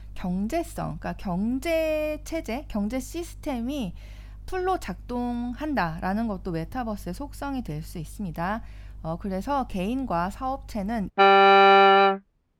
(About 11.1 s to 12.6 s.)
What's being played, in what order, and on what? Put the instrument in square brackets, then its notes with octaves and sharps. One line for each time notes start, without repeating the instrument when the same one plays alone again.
[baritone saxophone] G3